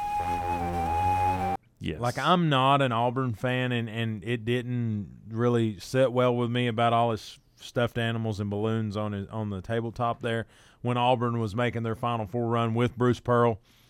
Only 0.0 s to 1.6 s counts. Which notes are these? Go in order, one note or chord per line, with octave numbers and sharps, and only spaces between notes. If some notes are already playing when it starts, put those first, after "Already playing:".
Already playing: G#5
F2
F2
F2 G5
G5
E2
G#5
F#2
G5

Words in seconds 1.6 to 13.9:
Yes. Like I'm not an Auburn fan, and and it didn't really sit well with me about all his stuffed animals and balloons on his, on the tabletop there when Auburn was making their Final Four run with Bruce Pearl,